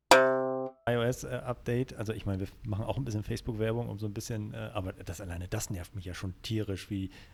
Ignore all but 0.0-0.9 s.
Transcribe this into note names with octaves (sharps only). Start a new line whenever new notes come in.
C3